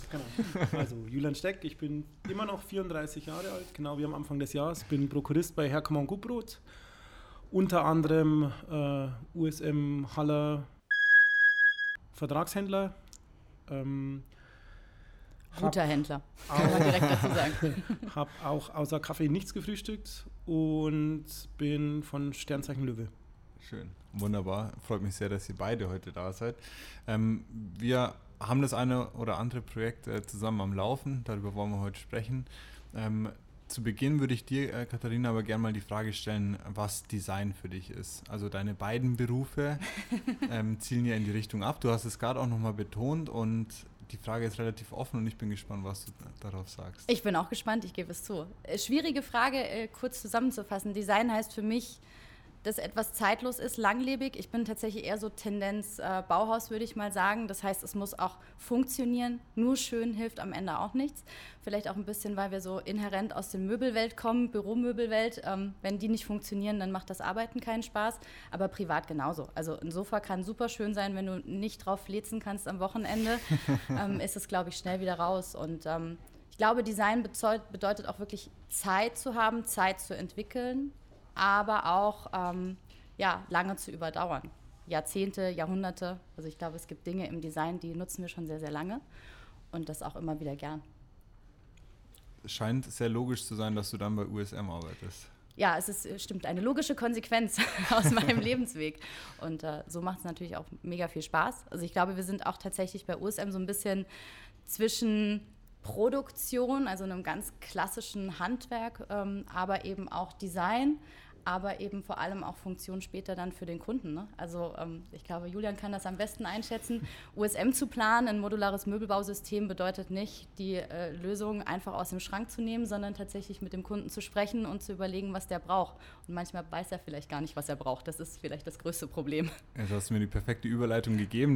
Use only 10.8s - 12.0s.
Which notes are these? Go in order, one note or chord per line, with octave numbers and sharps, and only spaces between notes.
G#6